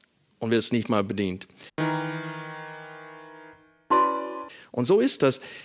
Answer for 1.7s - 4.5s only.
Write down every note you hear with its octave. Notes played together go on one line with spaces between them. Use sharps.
D#3 E3 A#4
C#4 E4 F#4 B4 D5 C6